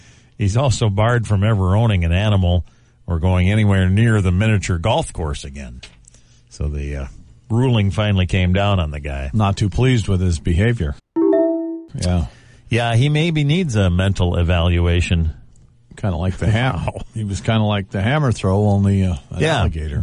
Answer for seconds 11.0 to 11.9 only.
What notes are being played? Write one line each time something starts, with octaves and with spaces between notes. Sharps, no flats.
E4
G4
D#4
E5
E4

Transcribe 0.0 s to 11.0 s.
He's also barred from ever owning an animal or going anywhere near the miniature golf course again. So the uh, ruling finally came down on the guy. Not too pleased with his behavior.